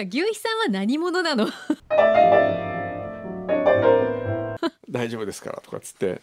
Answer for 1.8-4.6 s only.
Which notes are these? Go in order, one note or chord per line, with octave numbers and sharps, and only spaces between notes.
D#5
A3 D5 E5
D#5 F5
F3
D5 E5
F3
F3
A3
F#3
D4 C#5 D#5
C5 D5
A2
A#4 C5
B3
A2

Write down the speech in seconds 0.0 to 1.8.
か牛皮さんは何者なの